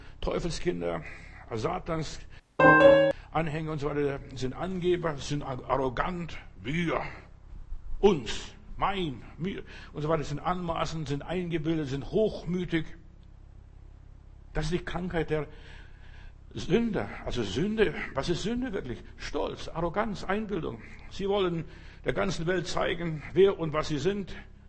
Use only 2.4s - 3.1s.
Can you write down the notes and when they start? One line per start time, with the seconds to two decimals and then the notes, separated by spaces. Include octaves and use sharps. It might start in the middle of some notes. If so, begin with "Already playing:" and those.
2.59 D#3 C5
2.80 C#5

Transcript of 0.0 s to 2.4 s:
Teufelskinder, Satans